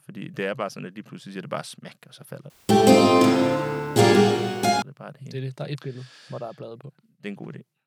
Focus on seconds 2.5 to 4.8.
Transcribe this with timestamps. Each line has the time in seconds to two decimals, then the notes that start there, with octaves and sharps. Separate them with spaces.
2.69 A3 G4
2.87 C4 D#4 F4
3.21 D2 D3
3.96 G3 A#3 F4 G4 G#4
4.15 F#4
4.63 F5 G#5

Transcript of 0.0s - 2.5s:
Fordi det er bare sådan, at lige pludselig siger det bare smæk, og så falder